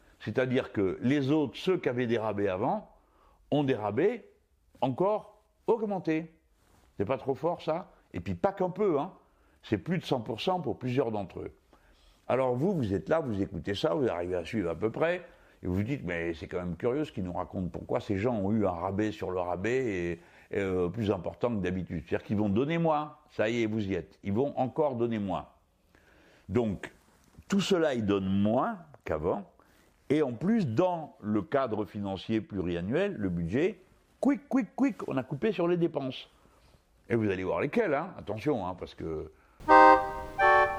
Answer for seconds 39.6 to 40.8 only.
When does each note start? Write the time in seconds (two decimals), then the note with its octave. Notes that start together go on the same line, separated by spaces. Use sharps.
39.68 D#4 G4 C5
40.39 F#4 A4 D5 G5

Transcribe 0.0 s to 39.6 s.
C'est-à-dire que les autres, ceux qui avaient des rabais avant, ont des rabais encore augmentés. C'est pas trop fort ça? Et puis pas qu'un peu, hein. C'est plus de 100% pour plusieurs d'entre eux. Alors vous, vous êtes là, vous écoutez ça, vous arrivez à suivre à peu près, et vous vous dites, mais c'est quand même curieux ce qu'ils nous racontent, pourquoi ces gens ont eu un rabais sur le rabais et, euh, plus important que d'habitude. C'est-à-dire qu'ils vont donner moins, ça y est, vous y êtes. Ils vont encore donner moins. Donc, tout cela, ils donnent moins qu'avant, et en plus, dans le cadre financier pluriannuel, le budget, quick, quick, quick, on a coupé sur les dépenses. Et vous allez voir lesquelles, hein, attention, hein, parce que